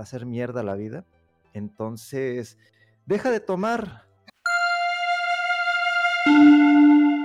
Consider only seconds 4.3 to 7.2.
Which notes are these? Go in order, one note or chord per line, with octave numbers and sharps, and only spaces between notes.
F5 F6
D4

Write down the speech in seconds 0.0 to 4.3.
hacer mierda la vida. Entonces, deja de tomar,